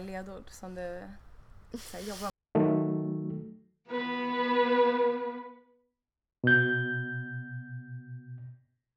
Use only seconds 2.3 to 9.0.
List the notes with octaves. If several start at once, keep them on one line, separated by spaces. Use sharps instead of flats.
D#3 F#3 A3
B3 B4
B2 G6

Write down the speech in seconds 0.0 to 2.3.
ledord som du här, jobbar